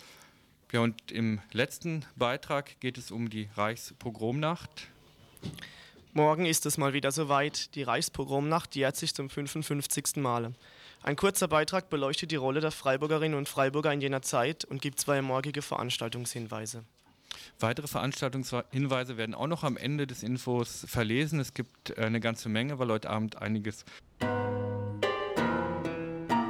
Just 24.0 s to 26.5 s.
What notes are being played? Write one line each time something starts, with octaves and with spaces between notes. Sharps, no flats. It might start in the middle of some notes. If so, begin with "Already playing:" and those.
G#2 B3
G4 G#4 C5 D5
F2 A#2 E3 F3
E3
A2 A#3 E4 A#5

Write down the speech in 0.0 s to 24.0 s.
Ja, und im letzten Beitrag geht es um die Reichspogromnacht. Morgen ist es mal wieder soweit. Die Reichspogromnacht jährt sich zum 55. Male. Ein kurzer Beitrag beleuchtet die Rolle der Freiburgerinnen und Freiburger in jener Zeit und gibt zwei morgige Veranstaltungshinweise. Weitere Veranstaltungshinweise werden auch noch am Ende des Infos verlesen. Es gibt äh, eine ganze Menge, weil heute Abend einiges